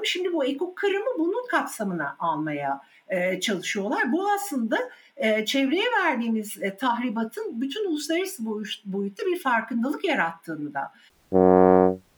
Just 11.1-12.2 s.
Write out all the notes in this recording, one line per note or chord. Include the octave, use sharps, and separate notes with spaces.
F#2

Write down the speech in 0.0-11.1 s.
Şimdi bu eko kırımı bunun kapsamına almaya e, çalışıyorlar. Bu aslında e, çevreye verdiğimiz e, tahribatın bütün uluslararası boyutta bir farkındalık yarattığını da